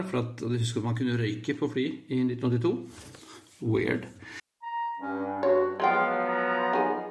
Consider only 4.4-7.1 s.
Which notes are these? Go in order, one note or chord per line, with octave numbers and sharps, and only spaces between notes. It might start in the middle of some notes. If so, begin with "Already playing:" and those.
A#5
G2 C#4
F#4 C#5
F3 F#3 G#3 B3 F4 F5 G5
A#5
D#3 G#4